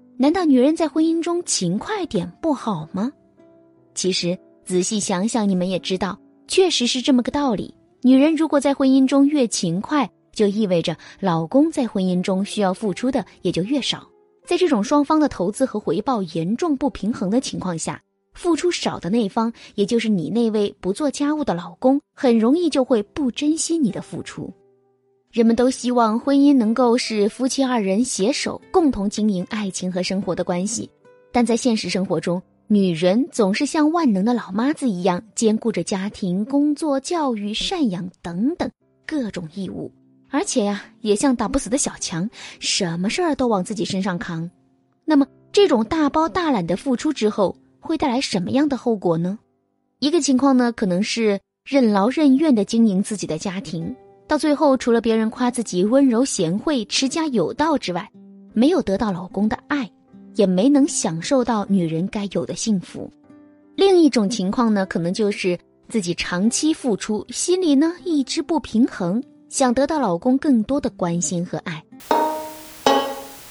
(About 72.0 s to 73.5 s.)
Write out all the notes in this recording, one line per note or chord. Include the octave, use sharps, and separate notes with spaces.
D#4
C#4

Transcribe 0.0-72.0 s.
难道女人在婚姻中勤快点不好吗？其实仔细想想，你们也知道，确实是这么个道理。女人如果在婚姻中越勤快，就意味着老公在婚姻中需要付出的也就越少。在这种双方的投资和回报严重不平衡的情况下，付出少的那方，也就是你那位不做家务的老公，很容易就会不珍惜你的付出。人们都希望婚姻能够是夫妻二人携手共同经营爱情和生活的关系，但在现实生活中，女人总是像万能的老妈子一样，兼顾着家庭、工作、教育、赡养等等各种义务，而且呀，也像打不死的小强，什么事儿都往自己身上扛。那么，这种大包大揽的付出之后，会带来什么样的后果呢？一个情况呢，可能是任劳任怨的经营自己的家庭。到最后，除了别人夸自己温柔贤惠、持家有道之外，没有得到老公的爱，也没能享受到女人该有的幸福。另一种情况呢，可能就是自己长期付出，心里呢一直不平衡，想得到老公更多的关心和爱，